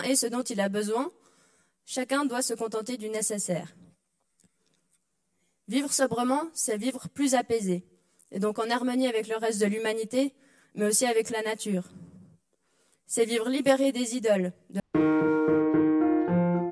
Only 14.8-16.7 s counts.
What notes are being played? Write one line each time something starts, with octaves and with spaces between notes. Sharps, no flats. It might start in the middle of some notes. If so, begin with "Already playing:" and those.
D#3 A#4
D#3
D#3
D#3
F4
F3
F4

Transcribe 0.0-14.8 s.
ait ce dont il a besoin, chacun doit se contenter du nécessaire. Vivre sobrement, c'est vivre plus apaisé, et donc en harmonie avec le reste de l'humanité, mais aussi avec la nature. C'est vivre libéré des idoles, de